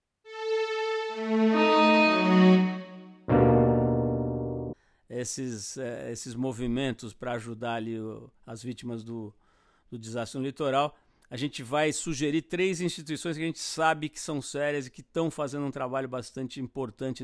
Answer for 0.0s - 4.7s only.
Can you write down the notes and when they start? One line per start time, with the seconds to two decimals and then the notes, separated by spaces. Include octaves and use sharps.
0.23 A4
1.08 A3
1.53 D#4 D#5
2.03 F#3 F#4
3.28 D#2 B2 D3 A#3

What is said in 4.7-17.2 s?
esses, é, esses movimentos para ajudar ali o, as vítimas do, do desastre no litoral. A gente vai sugerir três instituições que a gente sabe que são sérias e que estão fazendo um trabalho bastante importante